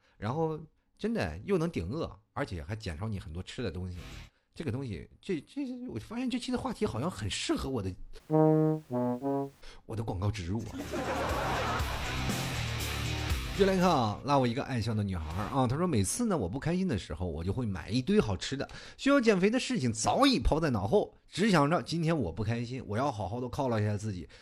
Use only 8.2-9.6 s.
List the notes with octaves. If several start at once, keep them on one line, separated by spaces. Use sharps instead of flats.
D#3
B2
C#3